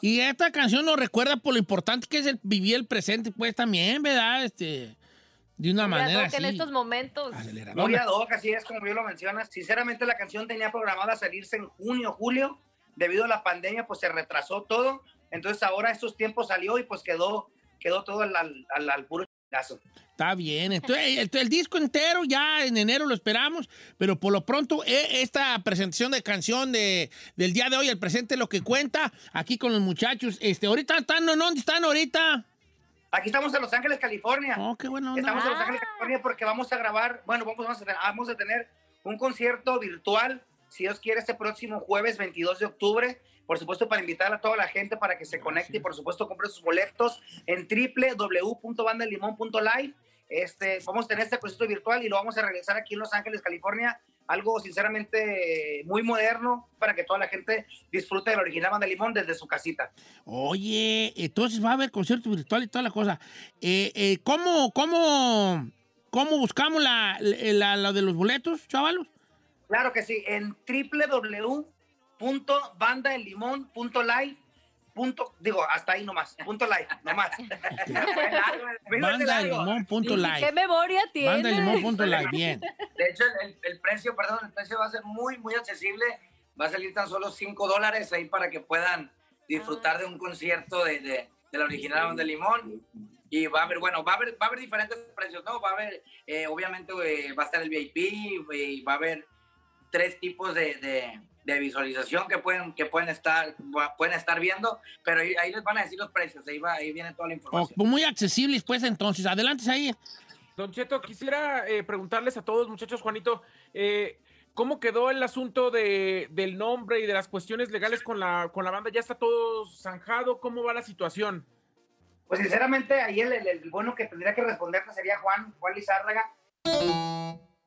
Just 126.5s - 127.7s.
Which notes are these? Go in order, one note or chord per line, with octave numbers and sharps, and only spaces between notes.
E4
D4
F3
E3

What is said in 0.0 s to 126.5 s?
Y esta canción nos recuerda por lo importante que es el vivir el presente, pues también, ¿verdad? Este, de una manera que en así. estos momentos. Muy ad hoc, así es como bien lo mencionas. Sinceramente, la canción tenía programada salirse en junio, julio. Debido a la pandemia, pues se retrasó todo. Entonces, ahora estos tiempos salió y pues quedó quedó todo al, al, puro chingazo. Está bien. Entonces, el, el disco entero ya en enero lo esperamos, pero por lo pronto eh, esta presentación de canción de, del día de hoy, el presente lo que cuenta, aquí con los muchachos. Este, ahorita están, ¿no? ¿Dónde están ahorita? Aquí estamos en Los Ángeles, California. Oh, qué bueno. Estamos en Los Ah. Ángeles, California, porque vamos a grabar, bueno, vamos, vamos, a, tener- vamos a tener un concierto virtual, si Dios quiere, este próximo jueves 22 de octubre. Por supuesto, para invitar a toda la gente para que se conecte y, por supuesto, compre sus boletos en www.bandalimon.live. Este, vamos a tener este concierto virtual y lo vamos a realizar aquí en Los Ángeles, California. Algo, sinceramente, muy moderno para que toda la gente disfrute del original Banda Limón desde su casita. Oye, entonces va a haber concierto virtual y toda la cosa. Eh, eh, ¿cómo, cómo, ¿Cómo buscamos la, la, la de los boletos, chavalos? Claro que sí, en www.bandaelimón.live. Punto, digo, hasta ahí nomás, punto live, nomás. Bandaelimón.live. ¿Qué memoria tiene? Bandaelimón.live, bien. De hecho, el, el precio, perdón, el precio va a ser muy, muy accesible. Va a salir tan solo 5 dólares ahí para que puedan disfrutar de un concierto de, de, de la original Banda Limón. Y va a haber, bueno, va a haber, va a haber diferentes precios, ¿no? Va a haber, eh, obviamente, eh, va a estar el VIP, y va a haber tres tipos de, de, de visualización que pueden, que pueden estar, pueden estar viendo, pero ahí, ahí les van a decir los precios, ahí, va, ahí viene toda la Oh, información. pues muy accesibles, pues entonces. Adelante, ahí. Don Cheto, quisiera eh, preguntarles a todos, muchachos, Juanito, eh, ¿cómo quedó el asunto de, del nombre y de las cuestiones legales con la, con la banda? ¿Ya está todo zanjado? ¿Cómo va la situación? Pues sinceramente, ahí el, el- el bueno que tendría que responderte sería Juan, Juan Lizárraga,